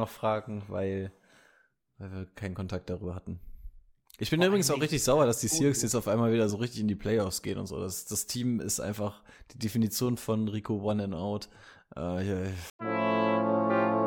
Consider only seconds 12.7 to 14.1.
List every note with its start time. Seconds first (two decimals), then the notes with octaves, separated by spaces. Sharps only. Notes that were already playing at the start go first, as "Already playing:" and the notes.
12.82 A2 F3 A3 C#4 E4
13.69 F4 G4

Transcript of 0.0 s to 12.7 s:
noch fragen, weil, weil wir keinen Kontakt darüber hatten. Ich bin Vor übrigens auch richtig sauer, dass die Seahawks jetzt auf einmal wieder so richtig in die Playoffs gehen und so. Das, das Team ist einfach die Definition von Rico One and Out. Äh,